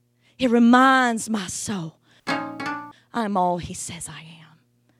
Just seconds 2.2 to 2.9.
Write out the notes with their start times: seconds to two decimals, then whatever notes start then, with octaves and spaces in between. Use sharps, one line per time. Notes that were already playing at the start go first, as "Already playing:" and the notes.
2.27 A#2 F3 A#3 C#4 D#4
2.60 C#4
2.66 D4